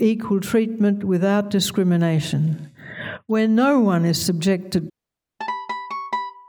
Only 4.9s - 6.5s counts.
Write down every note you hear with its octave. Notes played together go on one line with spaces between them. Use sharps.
A5
B5
B5
C#6
B5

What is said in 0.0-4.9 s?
equal treatment without discrimination where no one is subjected